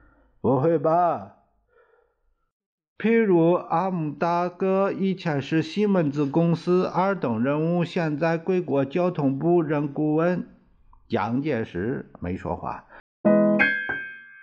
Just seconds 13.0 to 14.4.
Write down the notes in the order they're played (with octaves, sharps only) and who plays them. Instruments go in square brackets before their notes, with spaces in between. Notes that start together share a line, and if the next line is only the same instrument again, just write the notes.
[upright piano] E3 G#3 B3 B4 D#5
G6 G#6 C7 C#7 D#7
G6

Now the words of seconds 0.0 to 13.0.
不会吧？譬如阿姆大哥以前是西门子公司二等人物，现在归国交通部任顾问。蒋介石没说话。